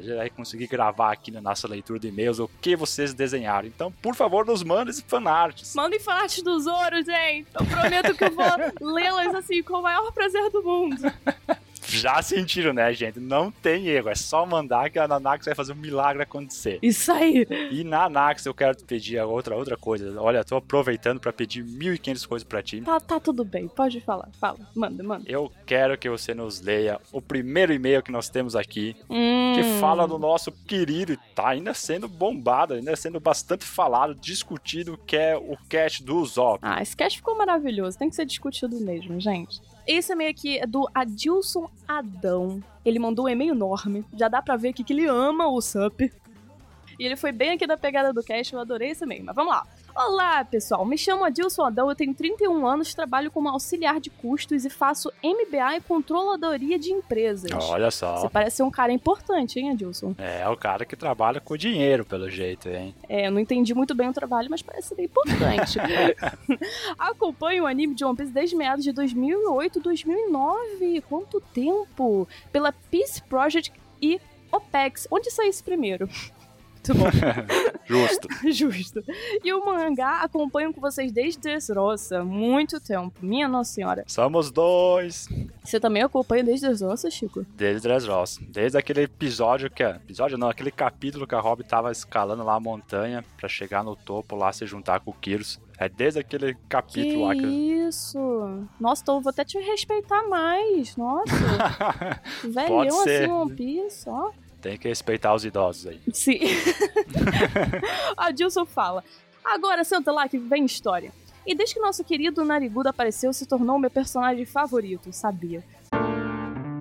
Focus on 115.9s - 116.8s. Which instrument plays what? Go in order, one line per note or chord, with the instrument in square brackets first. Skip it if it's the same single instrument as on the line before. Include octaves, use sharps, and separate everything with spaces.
[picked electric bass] D2 D3 [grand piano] A#2 A3 D4
[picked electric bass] C3
D3